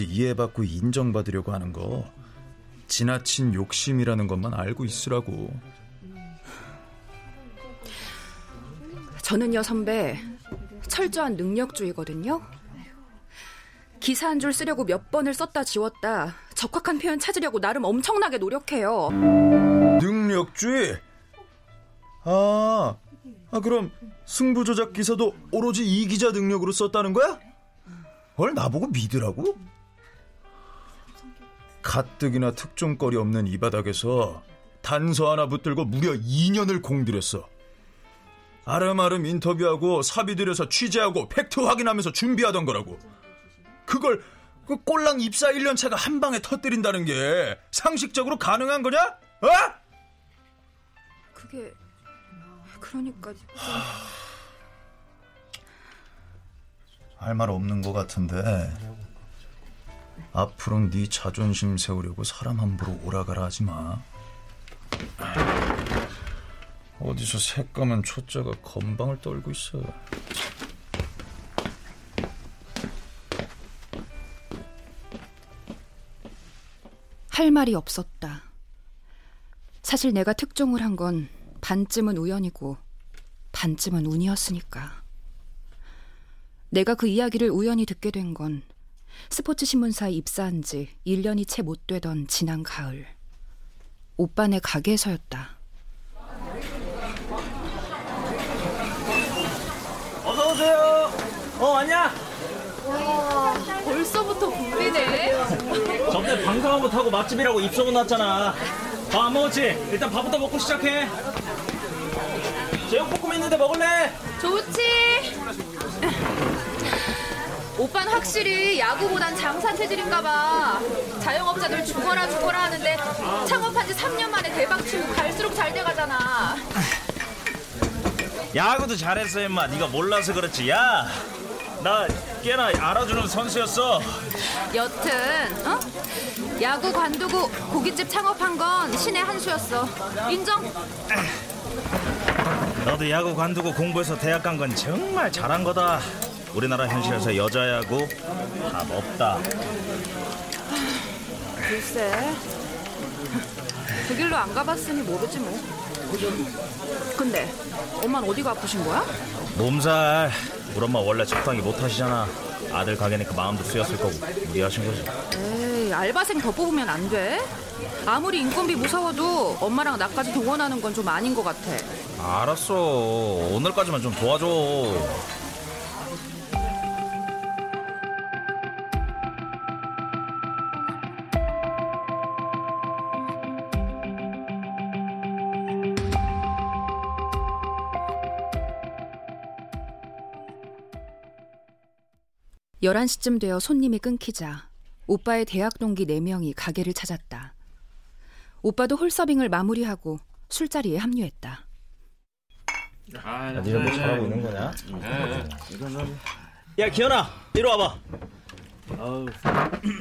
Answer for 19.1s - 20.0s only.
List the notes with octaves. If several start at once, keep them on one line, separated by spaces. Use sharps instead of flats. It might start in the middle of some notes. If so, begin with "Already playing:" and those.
Already playing: G2
D3 E5
G2 D5
D3 E5